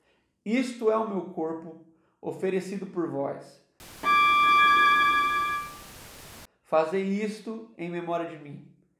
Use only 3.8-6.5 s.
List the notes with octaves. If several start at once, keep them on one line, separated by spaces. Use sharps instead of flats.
D6 G#6